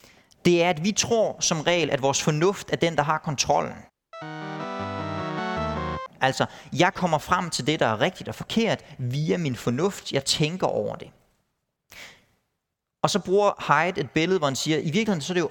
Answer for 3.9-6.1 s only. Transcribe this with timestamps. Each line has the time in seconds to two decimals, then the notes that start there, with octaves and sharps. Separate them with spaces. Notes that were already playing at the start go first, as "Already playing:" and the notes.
4.13 E5
4.21 D#3 F#5
4.41 G3
4.60 B3 E5
4.79 G2
4.99 D#3
5.18 F#3
5.37 A3 F#5
5.56 D#2 E5
5.76 F#3 C5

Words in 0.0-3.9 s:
det er, at vi tror som regel, at vores fornuft er den, der har kontrollen.